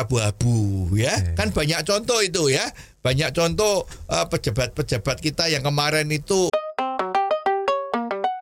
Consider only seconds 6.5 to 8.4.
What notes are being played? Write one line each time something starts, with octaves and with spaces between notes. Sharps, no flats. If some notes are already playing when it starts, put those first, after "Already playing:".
D#5
C4
F#3
G4
D#5
G4
C#5
A#3
G3
F#5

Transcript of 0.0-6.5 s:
abu-abu ya. Oke. Kan banyak contoh itu ya. Banyak contoh eh, pejabat-pejabat kita yang kemarin itu